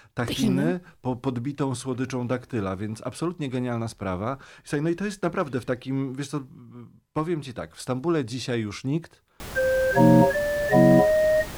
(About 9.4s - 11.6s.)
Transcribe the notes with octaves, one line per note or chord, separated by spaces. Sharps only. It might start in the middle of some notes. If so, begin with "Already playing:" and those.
C5
C3 F3 A#3 D#4 C#5
D5
C#3 F#3 B3 E4 D#5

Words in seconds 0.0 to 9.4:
tachiny po, podbitą słodyczą daktyla, więc absolutnie genialna sprawa. Słuchaj, no i to jest naprawdę w takim, wiesz co, powiem ci tak, w Stambule dzisiaj już nikt